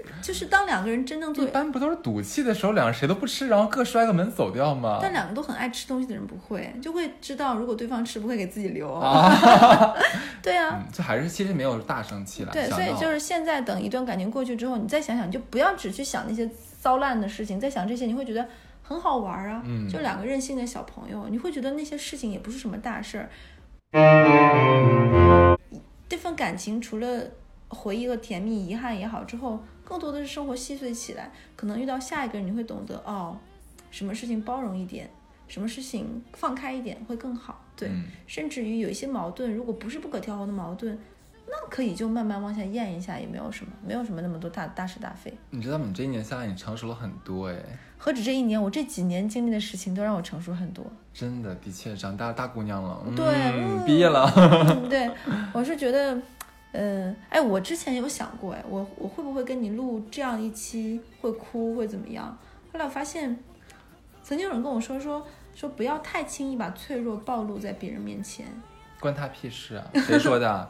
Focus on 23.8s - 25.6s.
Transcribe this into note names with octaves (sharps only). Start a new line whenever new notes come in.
D#3
D3
C3
A#2
F2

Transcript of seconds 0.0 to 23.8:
就是当两个人真正做一，般不都是赌气的时候，两个谁都不吃，然后各摔个门走掉吗？但两个都很爱吃东西的人不会，就会知道如果对方吃不会给自己留。对啊，嗯，这还是其实没有大生气了。对，所以就是现在等一段感情过去之后，你再想想，你就不要只去想那些糟烂的事情，再想这些，你会觉得很好玩啊。嗯就两个任性的小朋友，你会觉得那些事情也不是什么大事儿。